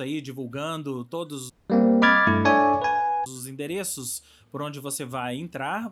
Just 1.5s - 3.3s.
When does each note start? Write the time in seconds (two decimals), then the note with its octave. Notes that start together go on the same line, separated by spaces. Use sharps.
1.70 G3 A#3 C4
2.02 D#5 B5 D6 F6 G#6 A6
2.27 G2 A3 E4
2.45 D4 A4 C#5 D5 E5 G#5
2.82 B4 G#5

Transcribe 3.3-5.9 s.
os endereços por onde você vai entrar,